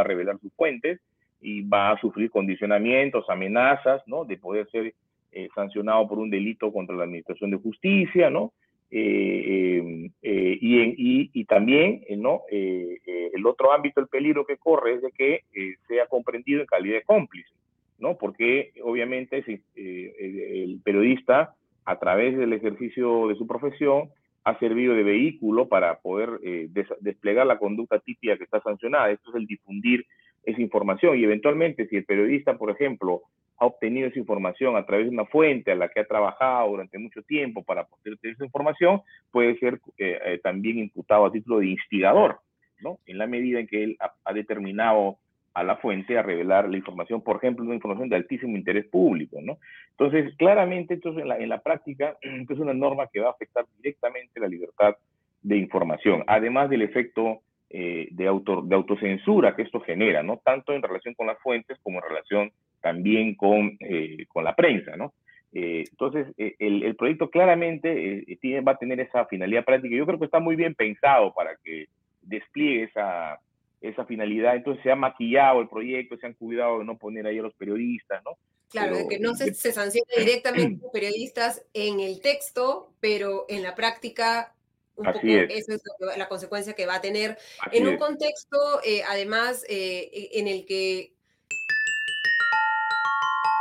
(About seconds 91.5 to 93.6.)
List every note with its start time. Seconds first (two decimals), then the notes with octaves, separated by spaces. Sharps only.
91.51 E7
91.70 A6
91.87 F7
92.08 F#7
92.25 A#6
92.40 F6
92.52 A5
92.91 F6
93.05 C#6
93.22 C6
93.45 A5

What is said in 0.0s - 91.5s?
revelar sus fuentes y va a sufrir condicionamientos, amenazas, ¿no? De poder ser eh, sancionado por un delito contra la Administración de Justicia, ¿no? Eh, eh, y, y, también, ¿no? el otro ámbito, el peligro que corre es de que sea comprendido en calidad de cómplice, ¿no? Porque obviamente el periodista a través del ejercicio de su profesión, ha servido de vehículo para poder eh, desplegar la conducta típica que está sancionada. Esto es el difundir esa información y eventualmente si el periodista, por ejemplo, ha obtenido esa información a través de una fuente a la que ha trabajado durante mucho tiempo para poder tener esa información, puede ser eh, eh, también imputado a título de instigador, ¿no? En la medida en que él ha determinado a la fuente a revelar la información, por ejemplo, una información de altísimo interés público, ¿no? Entonces, claramente, entonces, en la, en la práctica, es una norma que va a afectar directamente la libertad de información, además del efecto eh, de, auto, de autocensura que esto genera, ¿no? Tanto en relación con las fuentes como en relación también con, eh, con la prensa, ¿no? Eh, entonces, el, el, proyecto claramente tiene, va a tener esa finalidad práctica. Yo creo que está muy bien pensado para que despliegue esa, esa finalidad. Entonces se ha maquillado el proyecto, se han cuidado de no poner ahí a los periodistas, ¿no? Claro, de que no se, se sancione directamente a periodistas en el texto, pero en la práctica un poco es. eso es la consecuencia que va a tener en un contexto, eh, además, eh, en el que